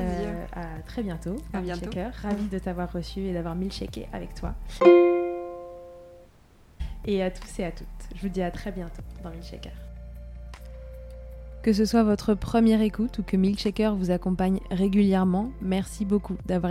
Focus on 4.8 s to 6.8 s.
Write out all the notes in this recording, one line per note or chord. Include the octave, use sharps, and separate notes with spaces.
F4 C5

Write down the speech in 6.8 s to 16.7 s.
Et à tous et à toutes. Je vous dis à très bientôt dans Milkshaker. Que ce soit votre première écoute ou que Milkshaker vous accompagne régulièrement, merci beaucoup d'avoir